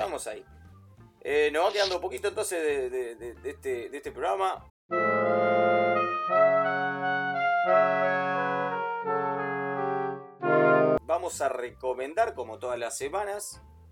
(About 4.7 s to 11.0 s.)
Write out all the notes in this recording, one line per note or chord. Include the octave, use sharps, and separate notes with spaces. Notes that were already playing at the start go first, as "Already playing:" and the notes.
A2 F3 G#3 E5
F5
D#5
C#3 F#3 E5
F#5
F#5
F5
C#3 F#3 E5
C#5
B4
A#4
C#3 F#3 A4
G#4
G4
C3 D#3 G#3 F4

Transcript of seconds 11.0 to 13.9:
Vamos a recomendar, como todas las semanas,